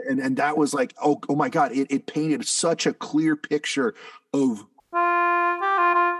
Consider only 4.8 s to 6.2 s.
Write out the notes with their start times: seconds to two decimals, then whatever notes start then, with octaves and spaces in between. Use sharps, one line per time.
4.94 F4
5.61 G4
5.78 F4
5.95 F4